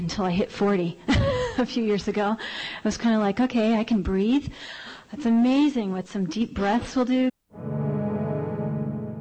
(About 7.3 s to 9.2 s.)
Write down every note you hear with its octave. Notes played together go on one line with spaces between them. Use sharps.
G2 B2 D3 E3 G#3 A3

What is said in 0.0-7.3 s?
until I hit 40 a few years ago. I was kind of like, okay, I can breathe. It's amazing what some deep breaths will do,